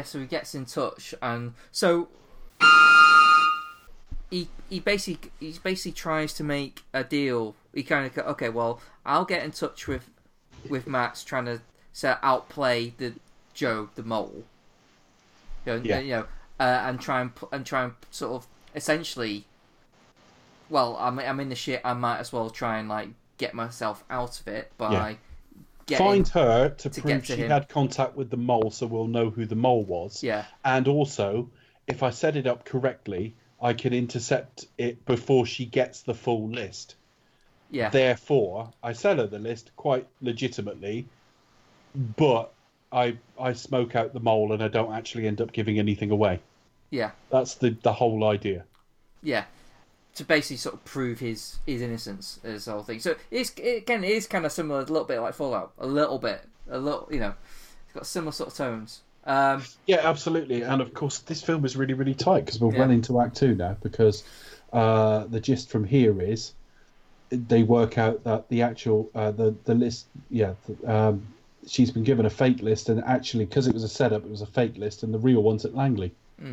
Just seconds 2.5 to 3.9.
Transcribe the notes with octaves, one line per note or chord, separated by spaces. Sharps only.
D#6 F6